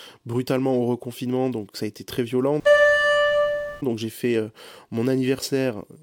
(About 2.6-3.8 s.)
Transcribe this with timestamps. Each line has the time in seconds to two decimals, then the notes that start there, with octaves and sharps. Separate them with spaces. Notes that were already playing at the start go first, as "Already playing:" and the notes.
2.66 D5